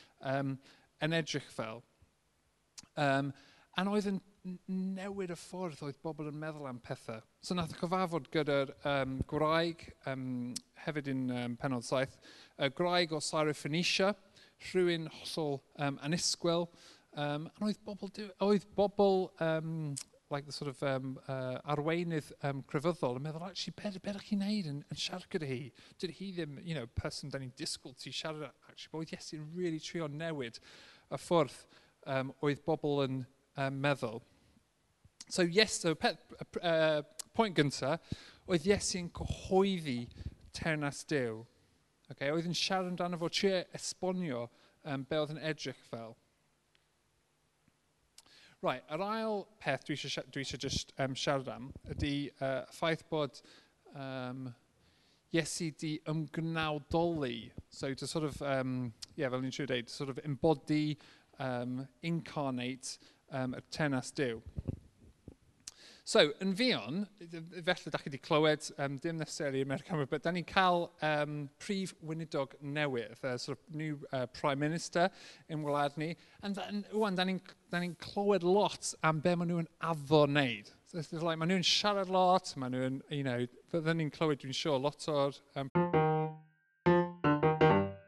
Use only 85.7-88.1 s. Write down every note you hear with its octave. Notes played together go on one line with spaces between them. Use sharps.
F3
D#3
F3
D3
D#3
D#3
G2